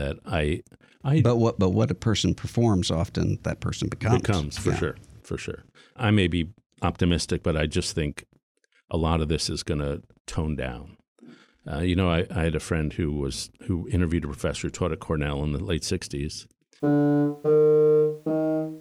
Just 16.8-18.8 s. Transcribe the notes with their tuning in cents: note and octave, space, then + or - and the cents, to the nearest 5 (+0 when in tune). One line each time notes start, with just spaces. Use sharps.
D3 -15
D#3 -40
D#3 +15